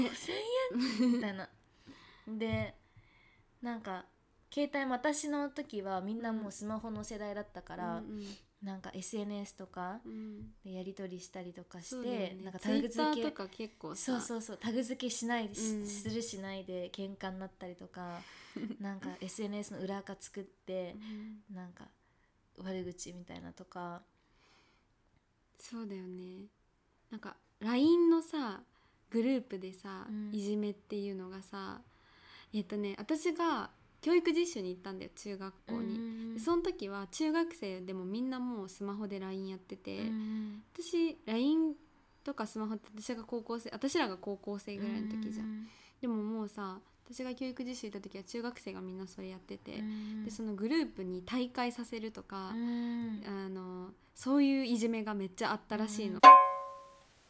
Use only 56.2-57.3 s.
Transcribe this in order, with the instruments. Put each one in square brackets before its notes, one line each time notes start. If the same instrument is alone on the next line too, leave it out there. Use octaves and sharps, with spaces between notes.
[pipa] C#5 D#5 F#5 C6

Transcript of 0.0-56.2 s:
5,000円？みたいな。でなんか携帯も私の時はみんなもうスマホの世代だったから、うん なんか SNS とかうん。でやり取りしたりとかして、だよね。なんかタタグ付けーとか結構さ。そうそうそうタグ付けしないし,、うん。するしないで喧嘩になったりとか なんか SNS の裏垢作って うん。なんか悪口みたいなとか。そうだよね。なんか LINE のさ グループでさ、うん。いじめっていうのがさえっとね私が 教育実習に行ったんだよ中学校に、でその時は中学生でもみんなもうスマホで LINE やってて、うん私 LINE とかスマホって私が高校生私らが高校生ぐらいの時じゃん、うんでももうさ私が教育実習行った時は中学生がみんなそれやってて、うんでそのグループに大会させるとか、うんあのそういういじめがめっちゃあったらしいの。